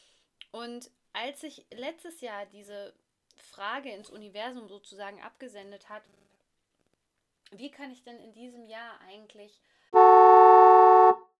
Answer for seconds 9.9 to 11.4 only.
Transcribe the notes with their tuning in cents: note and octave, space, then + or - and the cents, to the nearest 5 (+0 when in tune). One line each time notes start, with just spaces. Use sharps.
F#4 +0 A4 +0 A5 +45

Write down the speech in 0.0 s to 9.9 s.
Und als ich letztes Jahr diese Frage ins Universum sozusagen abgesendet hat, wie kann ich denn in diesem Jahr eigentlich